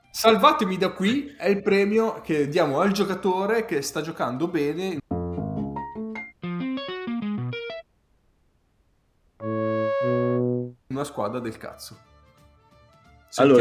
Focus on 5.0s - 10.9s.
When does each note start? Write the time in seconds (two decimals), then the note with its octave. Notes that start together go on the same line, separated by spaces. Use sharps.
5.11 F2
5.37 G#1
5.56 C#2
5.76 A#5
5.95 A3
6.15 C7
6.43 F3
6.60 C4
6.77 C#5
6.88 F#4
7.07 A#3
7.22 G#3
7.38 B2
7.53 A#4
7.70 E5
9.43 A2 C#5
10.03 B2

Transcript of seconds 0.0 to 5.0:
Salvatemi da qui è il premio che diamo al giocatore che sta giocando bene in